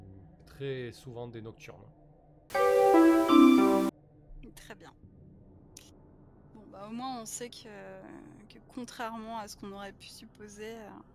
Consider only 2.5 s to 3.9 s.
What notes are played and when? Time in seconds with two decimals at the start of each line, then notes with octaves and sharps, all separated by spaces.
2.55 G4 B4 C#5
2.94 E4
3.29 C4 D4 E4 D6
3.58 G3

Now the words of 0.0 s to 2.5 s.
très souvent des nocturnes.